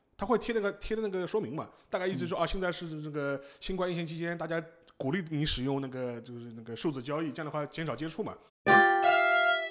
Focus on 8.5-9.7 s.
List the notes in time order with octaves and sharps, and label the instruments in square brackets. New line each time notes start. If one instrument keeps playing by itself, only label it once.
[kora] F4 G4 D5
[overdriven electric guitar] E5 [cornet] F5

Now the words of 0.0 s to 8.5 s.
他会贴那个贴的那个说明嘛，大概意思嗯说、啊，现在是这个新冠疫情期间，大家鼓励你使用那个就是那个数字交易，这样的话减少接触嘛。